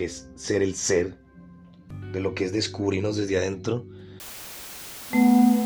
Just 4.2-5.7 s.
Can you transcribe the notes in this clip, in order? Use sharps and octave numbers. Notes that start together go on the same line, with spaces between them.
A3 B3